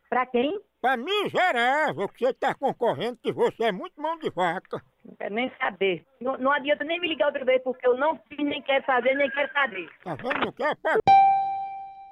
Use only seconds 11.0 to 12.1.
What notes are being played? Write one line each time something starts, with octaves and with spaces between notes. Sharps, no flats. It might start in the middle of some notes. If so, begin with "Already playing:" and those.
G5